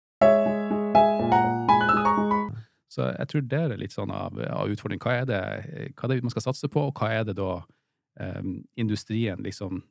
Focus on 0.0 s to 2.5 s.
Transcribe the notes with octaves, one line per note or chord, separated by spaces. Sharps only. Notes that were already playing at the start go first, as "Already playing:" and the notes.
G#3 C#5 E5
G#3
G#3
G#3 E5 G#5
A#2
F#5 A#5
A#2
G#3 G#5 B5
F#6
E6
G#3 D#6
A#5 C#6
G#3
B5